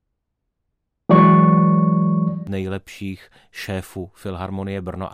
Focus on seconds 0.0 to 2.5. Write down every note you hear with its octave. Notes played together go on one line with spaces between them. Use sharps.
E3 F#3 G#3 D5 C#6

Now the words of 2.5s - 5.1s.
nejlepších šéfů Filharmonie Brno